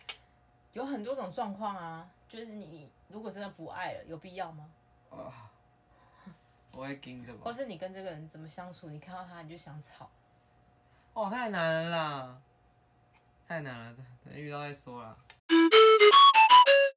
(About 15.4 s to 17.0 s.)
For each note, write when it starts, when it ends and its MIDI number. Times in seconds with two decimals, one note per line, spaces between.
15.50 15.67 64
15.72 15.98 69
15.99 16.11 68
16.12 16.29 85
16.34 16.46 81
16.49 16.62 83
16.66 16.85 73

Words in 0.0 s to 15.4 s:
有很多种状况啊，就是你你如果真的不爱了，有必要吗？啊，我会盯着吧或。是你跟这个人怎么相处，你看到他你就想吵，哦，太难了啦，太难了，等遇到再说啦。